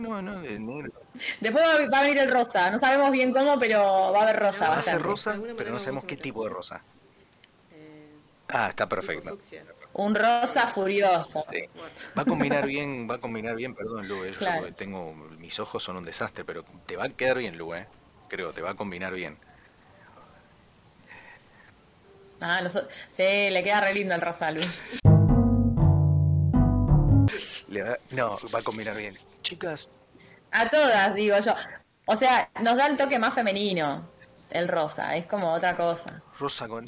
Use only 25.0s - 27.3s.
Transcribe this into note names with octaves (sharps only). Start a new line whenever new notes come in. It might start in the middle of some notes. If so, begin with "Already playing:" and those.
G#2 D#3 E3 G#3
G1 C3 A#3 B3
F#2 D3 E3
G1 E3 B3
D1 D3
G#2 C#4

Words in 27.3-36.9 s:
Le va- no, va a combinar bien. Chicas, A todas, digo yo. O sea, nos da el toque más femenino, el rosa, es como otra cosa. rosa con...